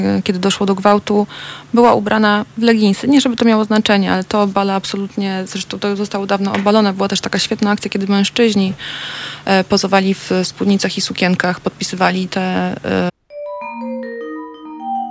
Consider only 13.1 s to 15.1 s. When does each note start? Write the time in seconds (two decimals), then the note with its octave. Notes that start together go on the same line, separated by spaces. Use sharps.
13.30 D5
13.46 B5
13.61 A#3
13.81 C5
14.03 A#4
14.21 D#4
14.36 B5
14.54 D#4
14.65 A#3
14.80 G5
14.95 F#5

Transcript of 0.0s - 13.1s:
kiedy doszło do gwałtu, była ubrana w leginsy. Nie, żeby to miało znaczenie, ale to obala absolutnie, zresztą to zostało dawno obalone. Była też taka świetna akcja, kiedy mężczyźni e, pozowali w spódnicach i sukienkach, podpisywali te,